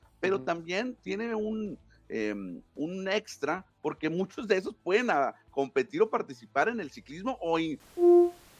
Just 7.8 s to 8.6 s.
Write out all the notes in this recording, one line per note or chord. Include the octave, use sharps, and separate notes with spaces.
F4